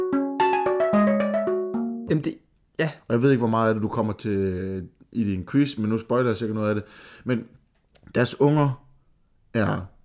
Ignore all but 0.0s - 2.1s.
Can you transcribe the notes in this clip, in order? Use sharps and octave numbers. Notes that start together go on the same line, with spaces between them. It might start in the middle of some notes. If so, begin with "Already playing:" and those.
Already playing: F#4
C#4
F#4 A5
G#5
F#4 D5
E5
G#3 D#5
C#5
G#3 D5
E5
F#4
A#3